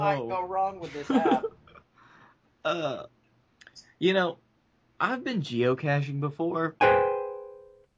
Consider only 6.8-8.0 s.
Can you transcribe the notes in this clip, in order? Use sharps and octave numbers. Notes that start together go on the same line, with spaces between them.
G#4 B4 C5 G5 G#5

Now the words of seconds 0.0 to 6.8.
might go wrong with this app. Uh, you know, I've been geocaching before,